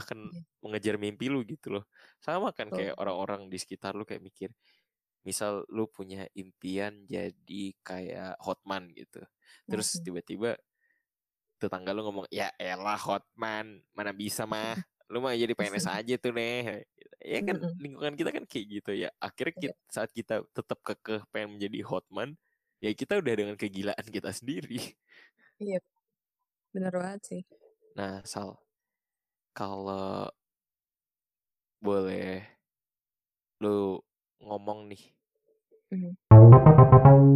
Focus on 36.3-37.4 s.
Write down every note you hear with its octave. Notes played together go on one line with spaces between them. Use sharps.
A2
A#2
C3
D#3
C3
C3
C#3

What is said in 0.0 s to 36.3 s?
akan yeah. mengejar mimpi lu gitu loh sama kan kayak orang-orang di sekitar lu kayak mikir misal lu punya impian jadi kayak hotman gitu terus tiba-tiba tetangga lu ngomong ya elah hotman mana bisa mah? Lu mah jadi PNS aja tuh nih ya kan lingkungan kita kan kayak gitu ya. Akhirnya iya. kita, saat kita tetap kekeh pengen menjadi hotman ya kita udah dengan kegilaan kita sendiri. Iya. Bener banget sih. Nah Sal kalau boleh lu ngomong nih mm.